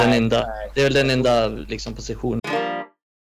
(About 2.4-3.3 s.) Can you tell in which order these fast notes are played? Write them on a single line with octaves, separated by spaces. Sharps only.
G#3 F3 D4 A#3 G3